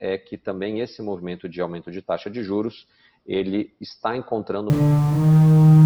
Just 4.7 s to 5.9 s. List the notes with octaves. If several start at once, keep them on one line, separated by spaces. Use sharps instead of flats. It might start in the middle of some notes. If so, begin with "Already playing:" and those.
Already playing: D3
D#3